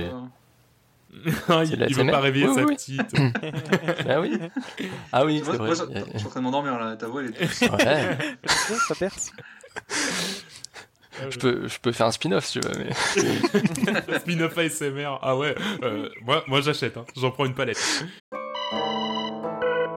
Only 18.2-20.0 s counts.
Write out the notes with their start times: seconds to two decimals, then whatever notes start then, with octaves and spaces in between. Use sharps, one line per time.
18.32 C5 D5 C#6
18.55 B5
18.71 A2 D#3
19.43 E3 A4
19.62 B4 C#6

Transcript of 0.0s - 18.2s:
Euh il, il veut pas réveiller sa petite. ah oui. Ah oui, c'est vrai. je, suis en train de m'endormir là. Ta voix elle est. Ouais. ça perce. Je peux, je peux faire un spin-off si tu veux. Mais... spin-off ASMR. Ah ouais. Euh, moi, moi j'achète. Hein. J'en prends une palette.